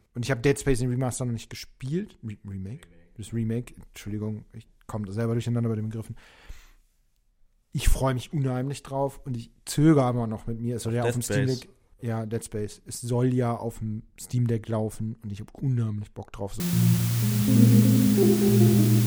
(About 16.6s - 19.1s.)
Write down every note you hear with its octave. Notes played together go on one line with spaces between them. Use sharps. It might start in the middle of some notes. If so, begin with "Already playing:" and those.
Already playing: F3
A#2
A#2
G#3
A#2 C4
A#3
G#3 A#3
C4
G#3
G4
G#3 F4
G4
A#2
F4
A#2
D#4